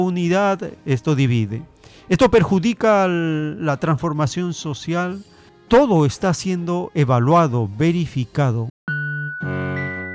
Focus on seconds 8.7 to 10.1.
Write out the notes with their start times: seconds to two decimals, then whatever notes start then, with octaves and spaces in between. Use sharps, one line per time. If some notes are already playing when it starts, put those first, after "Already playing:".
8.88 D3 F#6
9.42 F#2 C#3
9.76 B6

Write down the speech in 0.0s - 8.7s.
unidad, esto divide. Esto perjudica la transformación social. Todo está siendo evaluado, verificado.